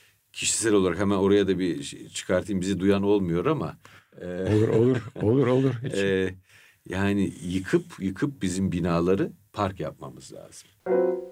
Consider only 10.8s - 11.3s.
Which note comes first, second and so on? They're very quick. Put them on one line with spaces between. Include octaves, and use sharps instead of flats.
F#3 F4 B4 C4